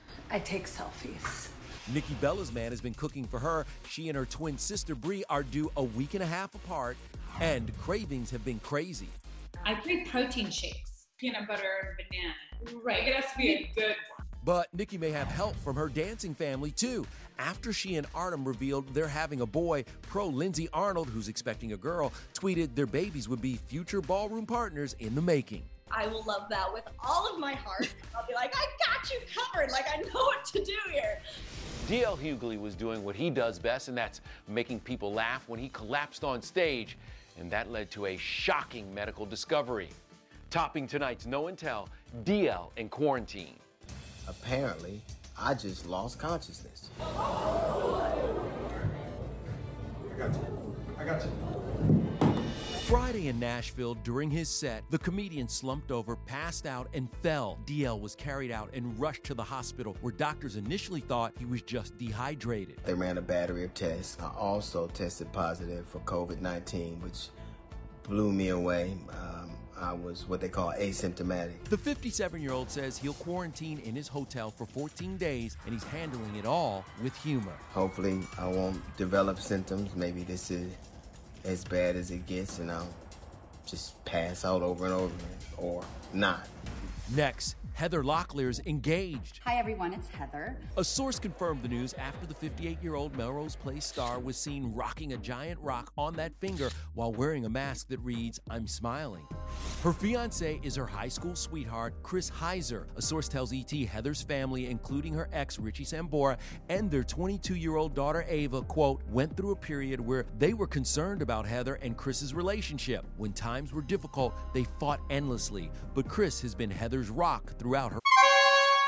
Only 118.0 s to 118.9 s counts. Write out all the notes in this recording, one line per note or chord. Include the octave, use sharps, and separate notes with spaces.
C#6
C6
G5
C#5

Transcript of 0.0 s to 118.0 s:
I take selfies. Nikki Bella's man has been cooking for her. She and her twin sister Brie are due a week and a half apart, and cravings have been crazy. I crave protein shakes, peanut butter and banana. Right. It has to be a good one. But Nikki may have help from her dancing family too. After she and Artem revealed they're having a boy, pro Lindsay Arnold, who's expecting a girl, tweeted their babies would be future ballroom partners in the making. I will love that with all of my heart. I'll be like, I got you covered. Like, I know what to do here. DL Hughley was doing what he does best, and that's making people laugh when he collapsed on stage. And that led to a shocking medical discovery. Topping tonight's No and Tell, DL in quarantine. Apparently, I just lost consciousness. I got you. I got you. Friday in Nashville, during his set, the comedian slumped over, passed out, and fell. DL was carried out and rushed to the hospital, where doctors initially thought he was just dehydrated. They ran a battery of tests. I also tested positive for COVID 19, which blew me away. Um, I was what they call asymptomatic. The 57 year old says he'll quarantine in his hotel for 14 days and he's handling it all with humor. Hopefully, I won't develop symptoms. Maybe this is as bad as it gets and I'll just pass out over and over again or not. Next, Heather Locklear's engaged. Hi, everyone, it's Heather. A source confirmed the news after the 58 year old Melrose Place star was seen rocking a giant rock on that finger while wearing a mask that reads, I'm smiling. Her fiance is her high school sweetheart, Chris Heisser. A source tells ET Heather's family, including her ex, Richie Sambora, and their 22 year old daughter, Ava, quote, went through a period where they were concerned about Heather and Chris's relationship. When times were difficult, they fought endlessly, but Chris has been Heather's rock throughout her